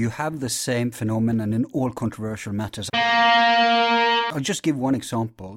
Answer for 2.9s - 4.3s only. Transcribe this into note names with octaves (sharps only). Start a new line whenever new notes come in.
A#3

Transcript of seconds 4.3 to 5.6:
I'll just give one example.